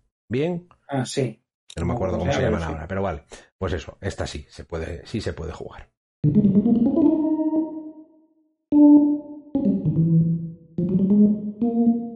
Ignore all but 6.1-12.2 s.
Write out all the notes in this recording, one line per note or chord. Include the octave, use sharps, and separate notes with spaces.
D3
G#3
G3
G#3
A#3
A#3
C#4
E4
D4
D#4
D4
C#4
G3
D#3
E3
F3
F#3
G3
G#3
A#3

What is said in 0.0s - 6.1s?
¿bien? Ah, sí. No me acuerdo cómo se llaman ahora, pero vale. Pues eso, esta sí, se puede, sí se puede jugar.